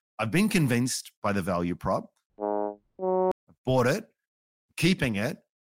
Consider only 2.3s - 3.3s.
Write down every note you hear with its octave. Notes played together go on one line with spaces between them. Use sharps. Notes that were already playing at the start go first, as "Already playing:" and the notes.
G#2
F#3